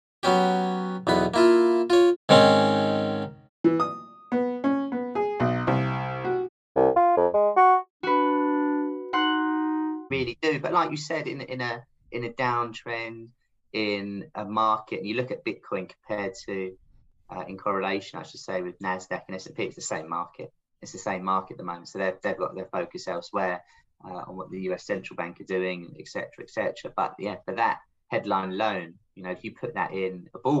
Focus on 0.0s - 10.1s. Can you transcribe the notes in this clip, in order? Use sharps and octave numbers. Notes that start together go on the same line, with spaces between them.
F#3 B3 C#4 G4
B1 E2 B3 B5
A#3 E4 F4
F4 C#5
G#2 D#3 C4 C#4
E3
D#6
B3
C#4
B3
G#4
B1
C2
F#4
C2
F4
F2
G#3
F#4
D4 F#4 B4
D#4 F#5 C6 F#6